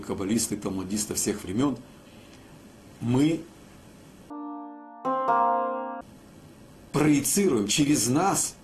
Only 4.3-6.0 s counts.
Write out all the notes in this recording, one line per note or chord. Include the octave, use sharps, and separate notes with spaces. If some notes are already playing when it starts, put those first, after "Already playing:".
Already playing: A#3 D4
C4
A#3